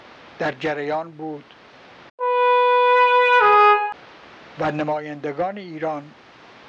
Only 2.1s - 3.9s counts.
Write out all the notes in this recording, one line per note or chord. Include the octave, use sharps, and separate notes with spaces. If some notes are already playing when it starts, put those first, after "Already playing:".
B4
G#4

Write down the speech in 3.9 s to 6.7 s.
و نمایندگان ایران.